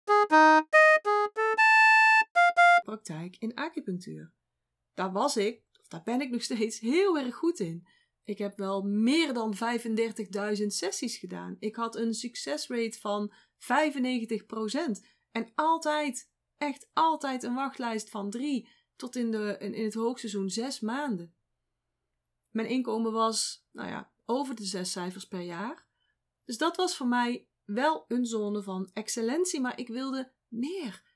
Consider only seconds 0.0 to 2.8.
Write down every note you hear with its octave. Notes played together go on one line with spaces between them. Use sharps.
G#4
D#4
D#5
G#4
A4
A5
F5
F5